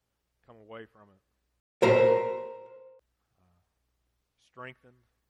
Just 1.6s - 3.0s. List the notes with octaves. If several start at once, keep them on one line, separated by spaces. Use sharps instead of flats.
A#4 C5 A#5